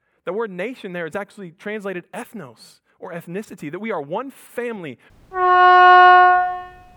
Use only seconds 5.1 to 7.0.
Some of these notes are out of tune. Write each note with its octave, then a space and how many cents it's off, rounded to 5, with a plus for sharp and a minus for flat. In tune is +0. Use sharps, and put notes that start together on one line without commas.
F#4 -35